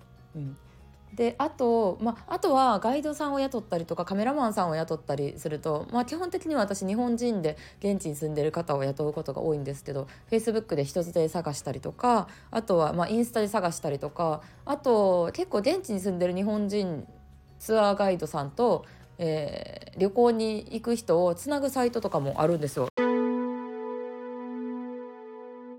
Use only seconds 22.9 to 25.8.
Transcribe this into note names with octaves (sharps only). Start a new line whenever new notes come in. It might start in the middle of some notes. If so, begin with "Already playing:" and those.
B3 A4 B4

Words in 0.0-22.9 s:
うん、であと、まあ、あとはガイドさんを雇ったりとかカメラマンさんを雇ったりすると、まあ、基本的には私日本人で現地に住んでる方を雇うことが多いんですけど Facebook で人づて探したりとかあとはまあインスタで探したりとかあと結構現地に住んでる日本人 ツアーガイドさんとえー、旅行に行く人をつなぐサイトとかもあるんですよ。